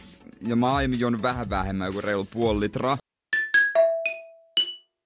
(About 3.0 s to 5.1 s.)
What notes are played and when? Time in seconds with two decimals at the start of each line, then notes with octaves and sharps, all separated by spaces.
3.33 A6
3.54 G#6
3.75 E5
4.06 D#7
4.57 F#7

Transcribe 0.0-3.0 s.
Ja mä aiemmin juonut vähän vähemmän, joku reilu puoli litraa.